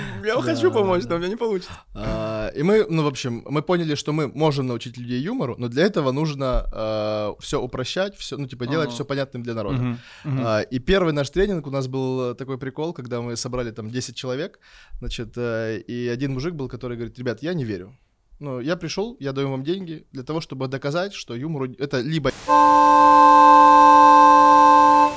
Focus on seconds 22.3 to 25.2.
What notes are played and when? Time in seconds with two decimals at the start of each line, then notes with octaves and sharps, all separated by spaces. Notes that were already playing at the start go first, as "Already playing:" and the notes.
22.48 D4 C5